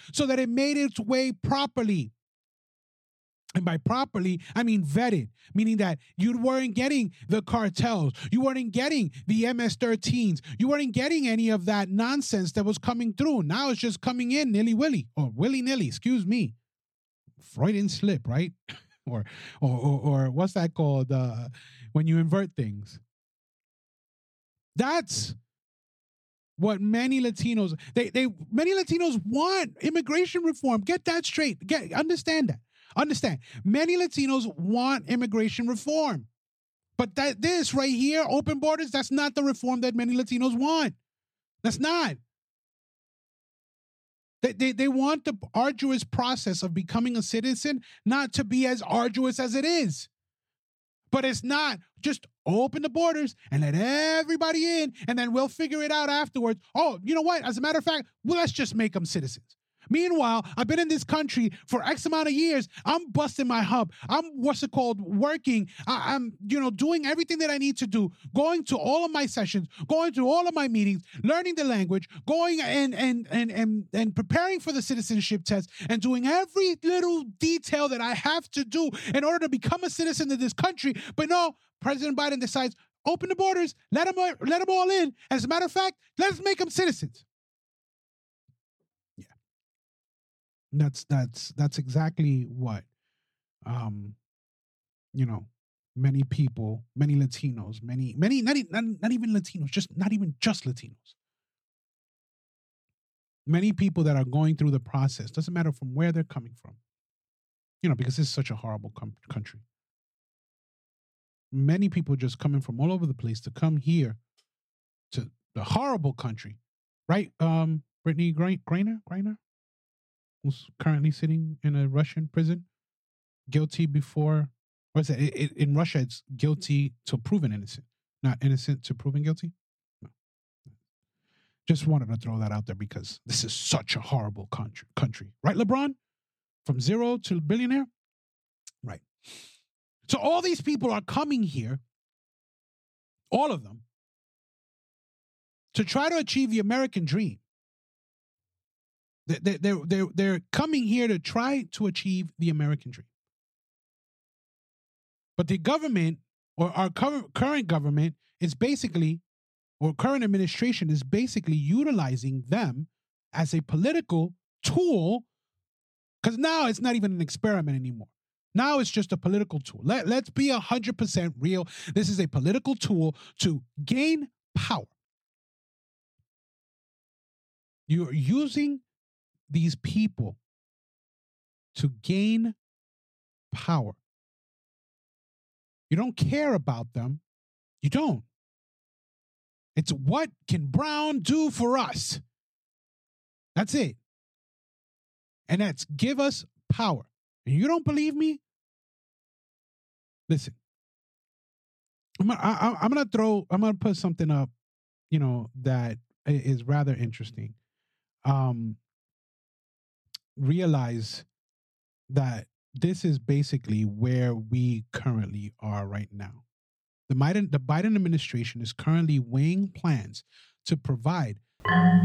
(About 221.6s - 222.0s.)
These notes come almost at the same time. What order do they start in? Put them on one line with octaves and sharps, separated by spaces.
G#2 F3 F#3